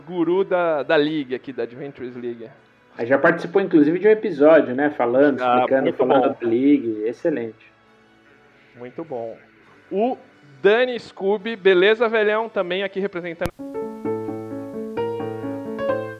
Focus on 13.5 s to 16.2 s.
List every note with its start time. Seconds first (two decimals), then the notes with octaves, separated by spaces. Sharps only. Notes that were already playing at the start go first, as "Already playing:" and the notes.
13.59 C#4
13.74 A4
13.82 A3
14.05 A2 A4
14.28 A2
14.51 C#4
14.73 A3
14.97 A2 A#4
15.20 A2
15.43 C#4
15.65 A3
15.79 C#5
15.88 A2 C5